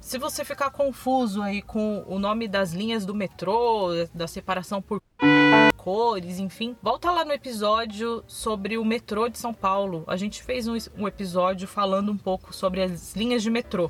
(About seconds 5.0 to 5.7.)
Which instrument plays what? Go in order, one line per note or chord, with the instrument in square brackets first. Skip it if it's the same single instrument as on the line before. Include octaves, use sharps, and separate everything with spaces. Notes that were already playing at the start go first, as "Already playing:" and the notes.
[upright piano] D3 [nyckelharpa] B4
[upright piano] A3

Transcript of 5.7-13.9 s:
cores, enfim, volta lá no episódio sobre o metrô de São Paulo. A gente fez um, um episódio falando um pouco sobre as linhas de metrô.